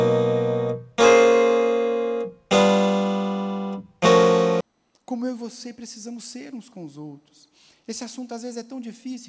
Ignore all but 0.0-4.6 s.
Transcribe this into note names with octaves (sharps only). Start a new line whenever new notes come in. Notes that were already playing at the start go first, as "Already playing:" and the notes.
Already playing: B2 F#3 A#3 D#4
A#3 C#4 F4 G#4 C5
G3 B3 D4 F4
F3 A3 C#4 F#4 A#4